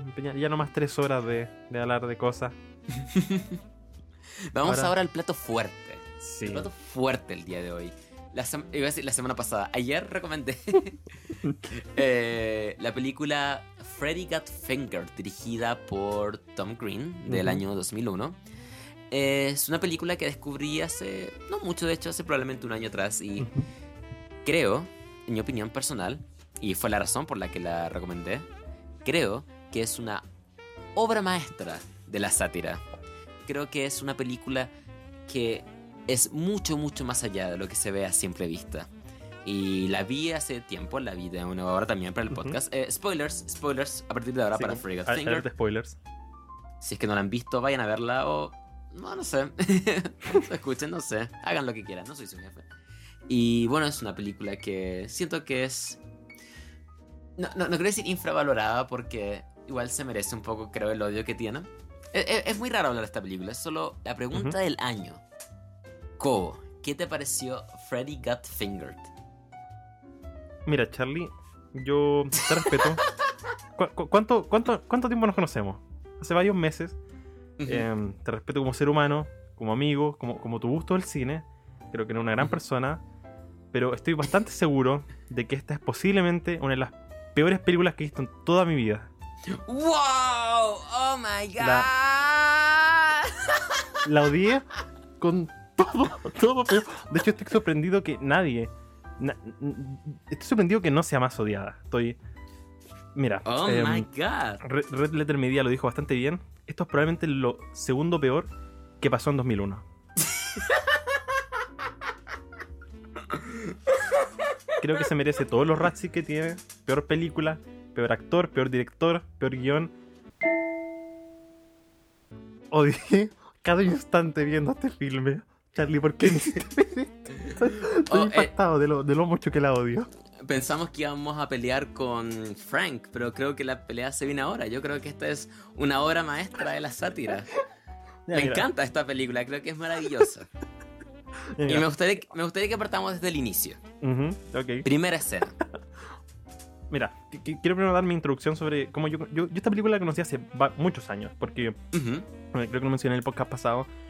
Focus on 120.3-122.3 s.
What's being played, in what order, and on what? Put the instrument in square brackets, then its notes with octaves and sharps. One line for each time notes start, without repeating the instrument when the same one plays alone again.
[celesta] E4 E5 C7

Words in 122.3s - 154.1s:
Odié cada instante viendo este filme. Charlie, ¿por qué me hiciste ver esto? Estoy Oh, eh. impactado de, lo, de lo mucho que la odio. Pensamos que íbamos a pelear con Frank, pero creo que la pelea se viene ahora. Yo creo que esta es una obra maestra de la sátira. Ya, Me mira, encanta esta película, creo que es maravillosa. ya, Y mira. me gustaría, me gustaría que partamos desde el inicio. Primera escena. Mira, qu- qu- quiero primero dar mi introducción sobre cómo yo, yo, yo esta película la conocí hace muchos años, porque eh, creo que lo mencioné en el podcast pasado.